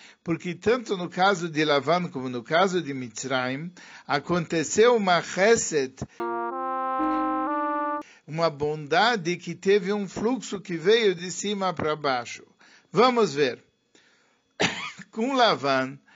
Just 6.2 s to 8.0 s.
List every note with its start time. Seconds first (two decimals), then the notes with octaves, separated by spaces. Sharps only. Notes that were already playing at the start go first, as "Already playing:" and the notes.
Already playing: A#3 F4
6.51 C4
6.99 D#4
7.47 D4